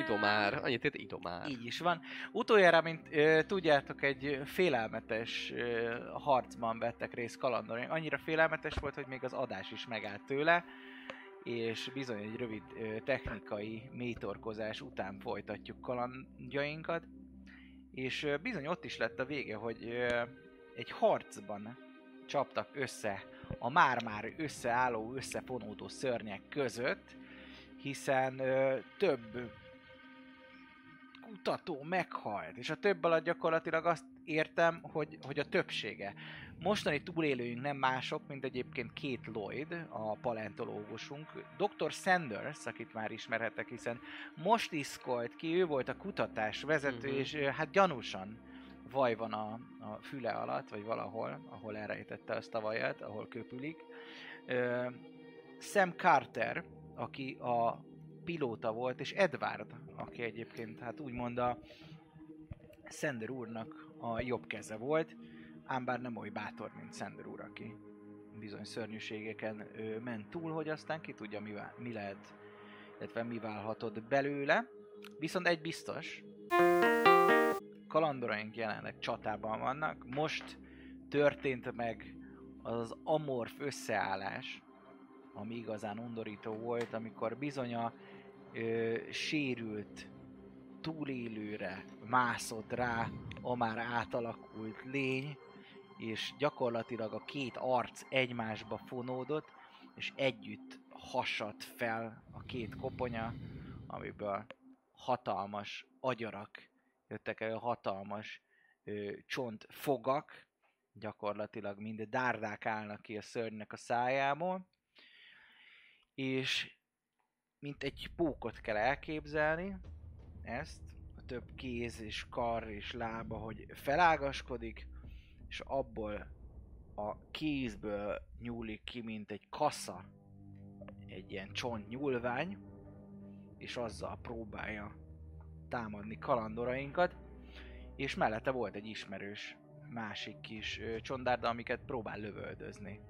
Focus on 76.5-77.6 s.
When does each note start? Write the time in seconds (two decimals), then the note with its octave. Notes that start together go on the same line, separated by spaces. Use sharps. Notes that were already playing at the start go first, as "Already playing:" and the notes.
Already playing: F4
76.59 F3
76.82 A#3 D#4
77.06 F3 G4
77.29 A#3 D#4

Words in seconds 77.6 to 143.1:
kalandoraink jelenleg csatában vannak, most történt meg az az amorf összeállás, ami igazán undorító volt, amikor bizony a ö, sérült túlélőre mászott rá a már átalakult lény, és gyakorlatilag a két arc egymásba fonódott, és együtt hasadt fel a két koponya, amiből hatalmas agyarak jöttek elő, hatalmas ö, csontfogak, gyakorlatilag mind dárdák állnak ki a szörnynek a szájából, és mint egy pókot kell elképzelni ezt, a több kéz és kar és lába, hogy felágaskodik, és abból a kézből nyúlik ki, mint egy kassa, egy ilyen csont nyúlvány, és azzal próbálja támadni kalandorainkat, és mellette volt egy ismerős másik kis csondárda, amiket próbál lövöldözni.